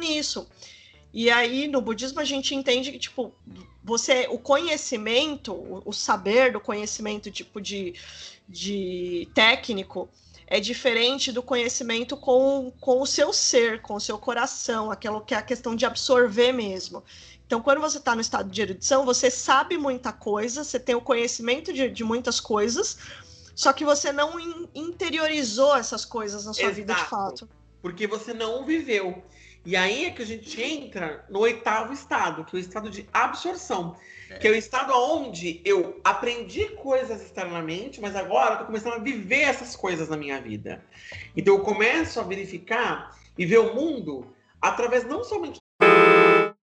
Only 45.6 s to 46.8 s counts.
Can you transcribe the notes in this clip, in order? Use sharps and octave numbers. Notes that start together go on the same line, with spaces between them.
E3 F3 G#3 G4 A4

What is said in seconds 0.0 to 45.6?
nisso. E aí, no budismo, a gente entende que, tipo, você, o conhecimento, o, o saber do conhecimento, tipo, de, de técnico, é diferente do conhecimento com, com o seu ser, com o seu coração, aquilo que é a questão de absorver mesmo. Então, quando você está no estado de erudição, você sabe muita coisa, você tem o conhecimento de, de muitas coisas, só que você não in, interiorizou essas coisas na sua Exato. vida de fato. Porque você não viveu. E aí é que a gente entra no oitavo estado, que é o estado de absorção. É. Que é o estado onde eu aprendi coisas externamente, mas agora eu tô começando a viver essas coisas na minha vida. Então eu começo a verificar e ver o mundo através não somente